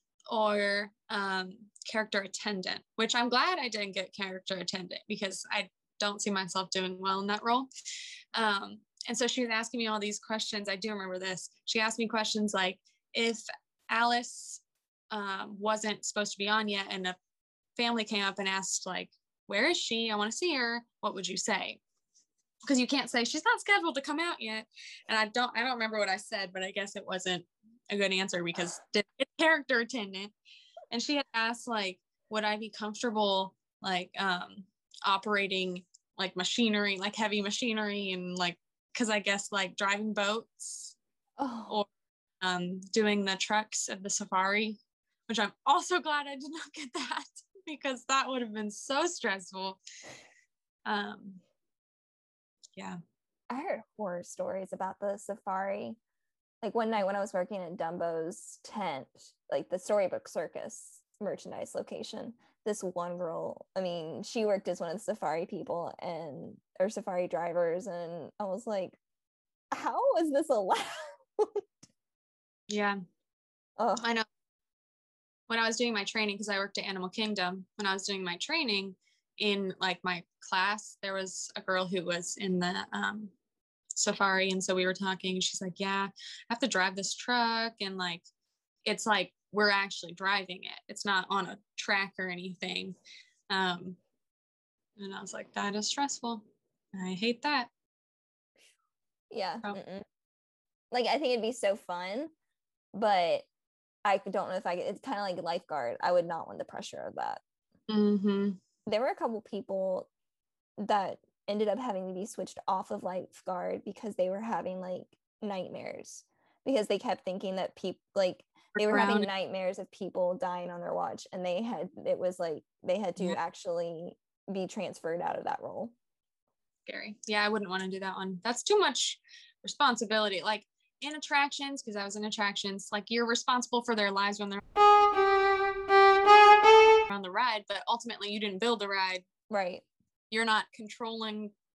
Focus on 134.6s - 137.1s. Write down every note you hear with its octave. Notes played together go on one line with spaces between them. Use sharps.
G#4
G4
G4
G#4
A4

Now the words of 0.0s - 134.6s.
or um, character attendant, which I'm glad I didn't get character attendant because I don't see myself doing well in that role. Um, and so she was asking me all these questions. I do remember this. She asked me questions like if Alice um, wasn't supposed to be on yet and a family came up and asked like, where is she? I want to see her. What would you say? Because you can't say she's not scheduled to come out yet and I don't I don't remember what I said, but I guess it wasn't a good answer because the character attendant and she had asked like would I be comfortable like um operating like machinery like heavy machinery and like because I guess like driving boats Oh, um doing the trucks of the safari which I'm also glad I did not get that because that would have been so stressful. Um yeah. I heard horror stories about the safari. Like one night when I was working at Dumbo's tent, like the Storybook Circus merchandise location, this one girl, I mean, she worked as one of the safari people and or safari drivers. And I was like, how is this allowed? yeah Oh, I know when I was doing my training, because I worked at Animal Kingdom, when I was doing my training in like my class, there was a girl who was in the um, safari. And so we were talking, she's like, Yeah, I have to drive this truck. And like, it's like we're actually driving it, it's not on a track or anything. Um, and I was like, That is stressful. I hate that. Yeah. Oh. Like, I think it'd be so fun, but I don't know if I. It's kind of like lifeguard. I would not want the pressure of that. Mm-hmm. There were a couple people that ended up having to be switched off of lifeguard because they were having like nightmares. Because they kept thinking that people like they were having nightmares of people dying on their watch and they had it was like they had to yeah. actually be transferred out of that role. Scary. Yeah i wouldn't want to do that one. That's too much responsibility like in attractions because i was in attractions like you're responsible for their lives when they're